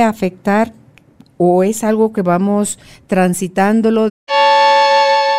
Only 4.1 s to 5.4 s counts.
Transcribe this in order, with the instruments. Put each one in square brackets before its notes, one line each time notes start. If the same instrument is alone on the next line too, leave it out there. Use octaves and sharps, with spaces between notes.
[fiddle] C#5 A5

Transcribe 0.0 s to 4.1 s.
afectar o es algo que vamos transitándolo